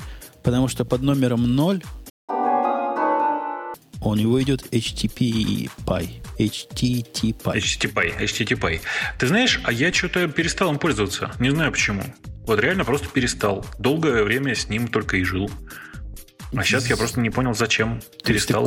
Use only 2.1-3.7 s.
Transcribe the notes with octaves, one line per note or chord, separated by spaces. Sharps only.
A#3 B3 D4 G4
C5 C#5 G#5
C#4 F4 D#6
D#4 A4 B4 C#5
D4